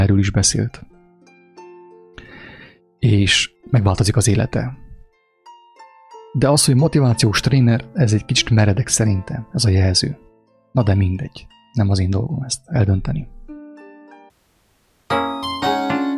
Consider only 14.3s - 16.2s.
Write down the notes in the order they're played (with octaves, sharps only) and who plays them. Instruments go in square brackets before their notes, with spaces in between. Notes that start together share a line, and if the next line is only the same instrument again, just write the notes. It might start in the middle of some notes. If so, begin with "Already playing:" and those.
[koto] A#3 C#4 E4 [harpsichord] D#6
[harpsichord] C6
[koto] G#3 D#4 [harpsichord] C#4 F#5
[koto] D4 F4 D5